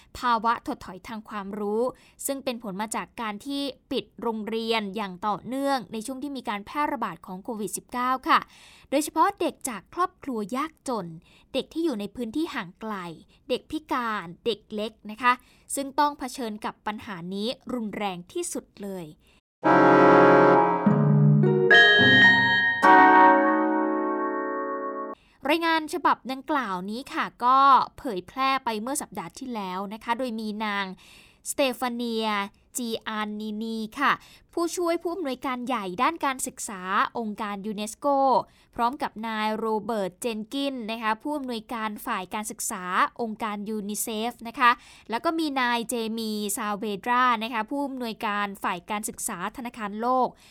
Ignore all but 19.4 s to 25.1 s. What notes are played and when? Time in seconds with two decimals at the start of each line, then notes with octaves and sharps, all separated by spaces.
19.64 C#3 F3 F#3 C#4 D#4 E4
20.86 D3 G#3
21.43 F#4 A#4
21.71 G#4 D#5 F5 G#6 A#6 G7
21.99 G2 B2 C4
22.22 F#5 A#5 A#6 G7
22.82 A3 C#4 D#4 F#4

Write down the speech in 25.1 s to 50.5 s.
รายงานฉบับดังกล่าวนี้ค่ะ ก็เผยแพร่ไปเมื่อสัปดาห์ที่แล้วนะคะ โดยมีนางสเตฟานียจีอานีนีค่ะผู้ช่วยผู้อำนวยการใหญ่ด้านการศึกษาองค์การยูเนสโกพร้อมกับนายโรเบิร์ตเจนกินนะคะผู้อำนวยการฝ่ายการศึกษาองค์การยูนิเซฟนะคะแล้วก็มีนายเจมีซาเวดรานะคะผู้อำนวยการฝ่ายการศึกษาธนาคารโลก